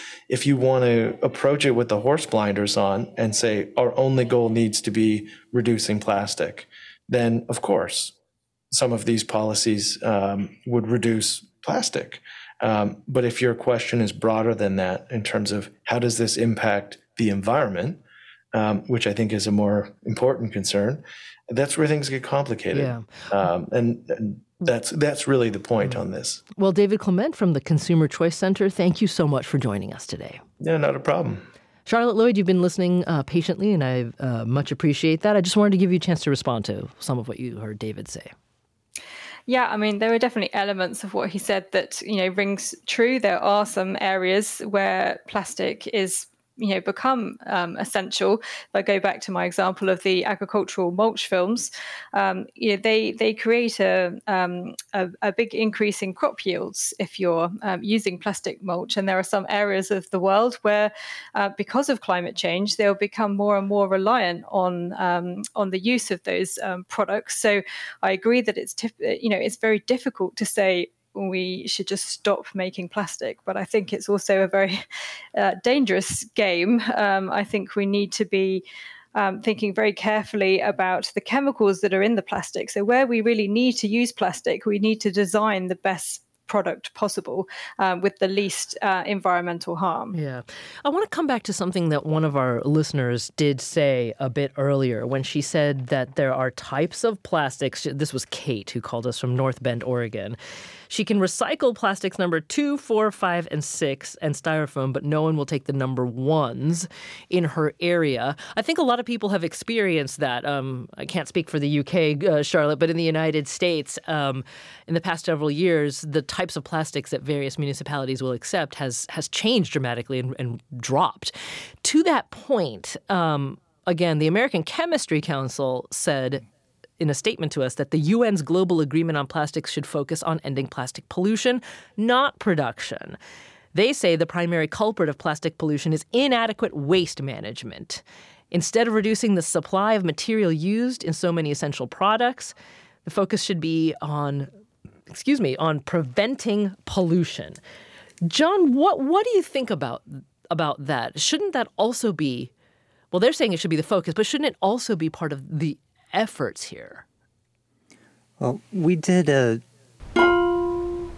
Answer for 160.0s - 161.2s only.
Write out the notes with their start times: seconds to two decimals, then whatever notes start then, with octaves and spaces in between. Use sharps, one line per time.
160.16 F4 B5